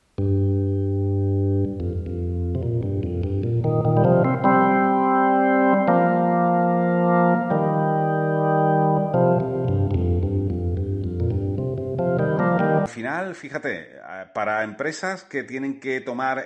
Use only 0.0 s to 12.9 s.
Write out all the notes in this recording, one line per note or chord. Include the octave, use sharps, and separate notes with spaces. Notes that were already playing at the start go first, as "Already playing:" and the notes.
G2
F2
F2
C3
A#2
G2
F2
G2
A#2
A#2 D#3
A#2 D#3
G3
C3 F3
C4
G3 C4
F3 A#3
D#3 G3
C3 F3
C3
G2
G2
F2
G2
F2
G2
F2
A#2
G2
C3
C3
C3 F3
D#3 G3
F3 A#3
D#3 G3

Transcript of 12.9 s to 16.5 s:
final, fíjate, eh, para empresas que tienen que tomar